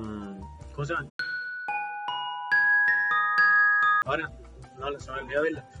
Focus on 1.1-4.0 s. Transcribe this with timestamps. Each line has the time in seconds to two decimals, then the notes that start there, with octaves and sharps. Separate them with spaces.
1.19 F#6
1.68 G#5
2.08 B5
2.52 G#6
2.88 A#6
3.11 D#6
3.38 G#6
3.83 D#6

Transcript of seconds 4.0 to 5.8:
Ahora no se me olvidó verla.